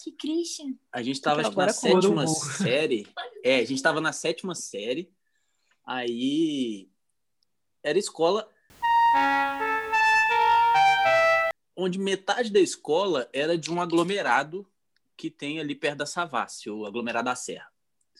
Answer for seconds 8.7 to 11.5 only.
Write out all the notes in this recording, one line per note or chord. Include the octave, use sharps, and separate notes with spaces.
A#5
C#4
A4
A5
A#4
G5
E5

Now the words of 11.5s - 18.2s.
onde metade da escola era de um aglomerado que tem ali perto da Savassi, o aglomerado da Serra.